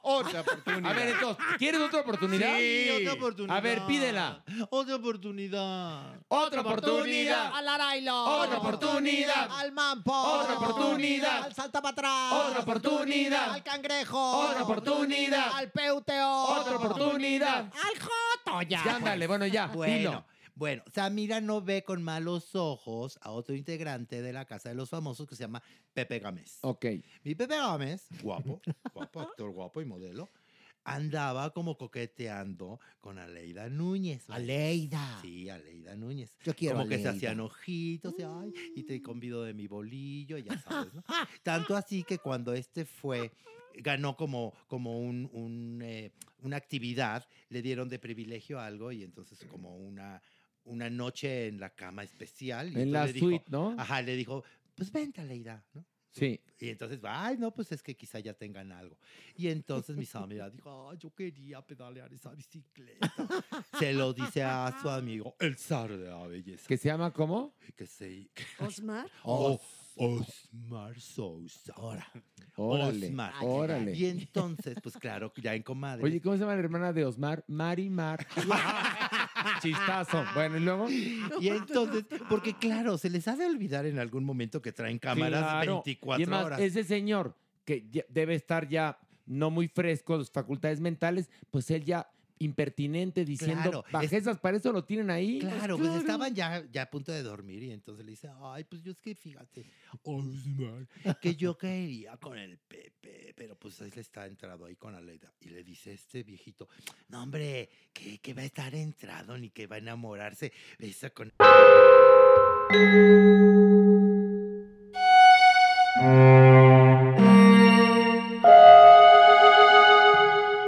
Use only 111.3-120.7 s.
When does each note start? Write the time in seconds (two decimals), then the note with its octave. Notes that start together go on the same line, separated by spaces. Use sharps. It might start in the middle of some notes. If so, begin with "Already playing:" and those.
111.40 G#4 B4 C5 C6 E6
112.70 G3 G#4
114.98 F#5
116.00 C3
117.18 G3 A#3 F7
118.44 G#4 D#5 F5 F#5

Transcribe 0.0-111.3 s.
Otra oportunidad. A ver, entonces, ¿quieres otra oportunidad? Sí, otra oportunidad. A ver, pídela. Otra oportunidad. Otra oportunidad. Al Arailo. Otra oportunidad. Al Mampo. Otra oportunidad. Al Salta para atrás. Otra oportunidad. Al Cangrejo. Otra oportunidad. Al Peuteo. Otra oportunidad. Al Joto. Ya. Ya, ándale, bueno, ya. Bueno. Bueno, Samira no ve con malos ojos a otro integrante de la Casa de los Famosos que se llama Pepe Gámez. Ok. Mi Pepe Gámez, guapo, guapo, actor guapo y modelo, andaba como coqueteando con Aleida Núñez. Aleida. Sí, Aleida Núñez. Yo quiero Como que se hacían ojitos y, ay, y te convido de mi bolillo, ya sabes, ¿no? Tanto así que cuando este fue, ganó como, como un, un, eh, una actividad, le dieron de privilegio algo y entonces como una, una noche en la cama especial. y En la le dijo- suite, ¿no? Ajá, le dijo, pues vente, Aleida, ¿no? Sí. Y entonces, ay, no, pues es que quizá ya tengan algo. Y entonces mi Samira dijo, ay, yo quería pedalear esa bicicleta. Se lo dice a su amigo, el zar de la belleza. ¿Que se llama cómo? Que se... Osmar. Oh, Osmar Sousa. Órale. Osmar. Órale. Y entonces, pues claro, ya en comadre. Oye, ¿cómo se llama la hermana de Osmar? Marimar. Chistazo. Bueno, y luego. Y entonces, porque claro, se les ha de olvidar en algún momento que traen cámaras Claro. 24 y además, horas. Ese señor que debe estar ya no muy fresco, sus facultades mentales, pues él ya impertinente diciendo Claro, bajezas, para eso lo tienen ahí. Claro, pues estaban ya, ya a punto de dormir y entonces le dice, ay, pues yo es que fíjate, que yo caería con el Pepe, pero pues él está entrado ahí con Aleida. Y le dice este viejito, no hombre, que, que va a estar entrado ni que va a enamorarse esa, con